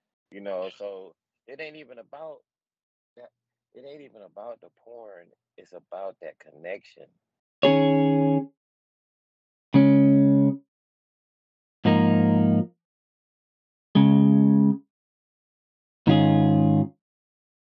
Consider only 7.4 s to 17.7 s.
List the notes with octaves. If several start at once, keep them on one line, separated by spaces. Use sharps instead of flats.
D#3 C#4 G#4 C#5
C#3 G#3 C#4
G#2 F3 A#3 D#4 A#4
C#2 C#3 G#3
G#2 D#3 C#4 F4 G#4